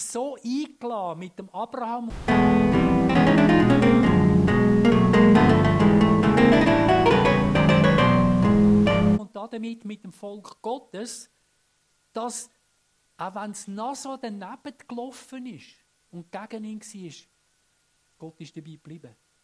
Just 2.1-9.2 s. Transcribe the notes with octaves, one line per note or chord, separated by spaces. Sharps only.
E2 B2 G#3 A3 B3
F2 C3 E3 G3
C4
G#2 E3 G#3 B3 C#4
C#4 D#4
D4 E4
D#4 F4
B2 G#3
C#4
A#3 C4
F#2 D3 F3 G#3
B2 F#3 G#3
A#3
B2 F#3 A3
G#3 A#3
G2 D3 F3 A3 B3
A3
A3
G#2 E3 G3 G#3
A3
E2 C#3 E3 G#3 A3
A#3 C4
D4 E4
D#4
A2 E3 G3 D4 E4
E4 F#4
A#4
E2 C#3 E3 G3 A4 B4
B4 C#5
F#2 D#3 G#3 C5 D5
C5 D5
B4 C#5
E2 B2 F#3 C5 D5
G#2 E3 G#3
G#2 F3 G#3 D5